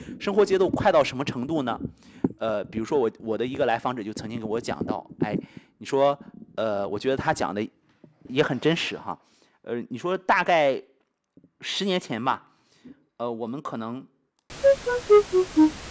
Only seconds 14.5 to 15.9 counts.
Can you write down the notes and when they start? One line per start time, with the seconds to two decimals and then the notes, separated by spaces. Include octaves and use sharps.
14.64 C#5
14.87 B4
15.09 G#4
15.33 F#4
15.56 D#4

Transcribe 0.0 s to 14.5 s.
生活节奏快到什么程度呢？呃，比如说我我的一个来访者就曾经跟我讲到，哎，你说，呃，我觉得他讲的也很真实哈。呃，你说大概十年前吧，呃，我们可能